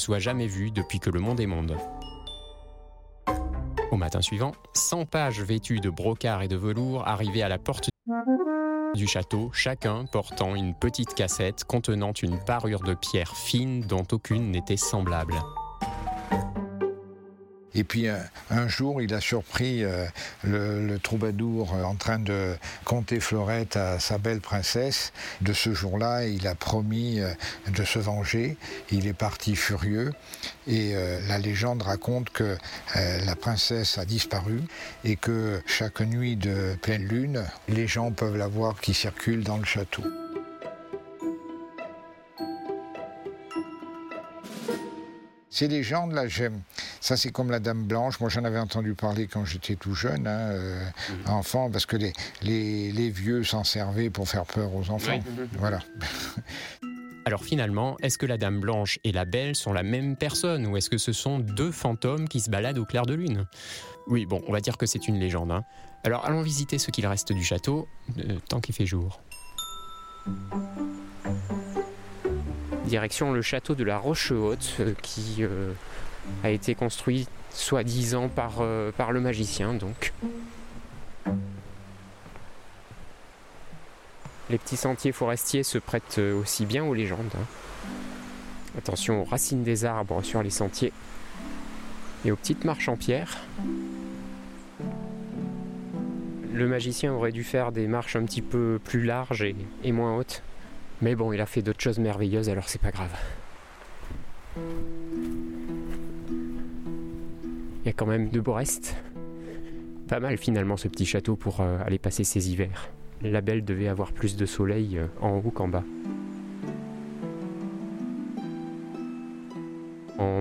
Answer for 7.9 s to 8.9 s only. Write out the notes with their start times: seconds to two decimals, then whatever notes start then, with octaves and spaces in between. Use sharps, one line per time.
8.07 A#3
8.26 C4
8.37 F#4
8.44 D#4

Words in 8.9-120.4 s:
du château, chacun portant une petite cassette contenant une parure de pierre fine dont aucune n'était semblable. Et puis un, un jour, il a surpris euh, le, troubadour euh, en train de conter fleurette à sa belle princesse. De ce jour-là, il a promis euh, de se venger. Il est parti furieux et euh, la légende raconte que euh, la princesse a disparu et que chaque nuit de pleine lune, les gens peuvent la voir qui circule dans le château. Ces légendes là, j'aime. Ça c'est comme la Dame Blanche. Moi j'en avais entendu parler quand j'étais tout jeune, hein, euh, Mhm. enfant, parce que les, les, les vieux s'en servaient pour faire peur aux enfants. Voilà. Alors finalement, est-ce que la Dame Blanche et la Belle sont la même personne ou est-ce que ce sont deux fantômes qui se baladent au clair de lune? Oui, bon, on va dire que c'est une légende. hein. Alors allons visiter ce qu'il reste du château, euh, tant qu'il fait jour. Direction le château de la Roche-Haute euh, qui euh, a été construit soi-disant par, euh, par le magicien donc. Les petits sentiers forestiers se prêtent aussi bien aux légendes. hein. Attention aux racines des arbres sur les sentiers et aux petites marches en pierre. Le magicien aurait dû faire des marches un petit peu plus larges et moins hautes. Mais bon, il a fait d'autres choses merveilleuses, alors c'est pas grave. Il y a quand même de beaux restes. Pas mal finalement ce petit château pour euh, aller passer ses hivers. La belle devait avoir plus de soleil euh, en haut qu'en bas. En